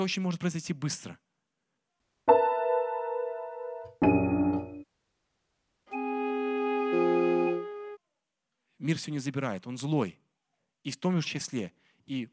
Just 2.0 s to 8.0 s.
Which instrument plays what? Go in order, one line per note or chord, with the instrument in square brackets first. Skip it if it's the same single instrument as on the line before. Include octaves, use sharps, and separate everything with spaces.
[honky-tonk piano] A#4 B4 E5 A5 A#5
A#1 F#2 G4 G#5 D#7
[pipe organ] C4 G#5 [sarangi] G#4
[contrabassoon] F3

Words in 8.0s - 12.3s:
мир не забирает, он злой. И в том же числе, и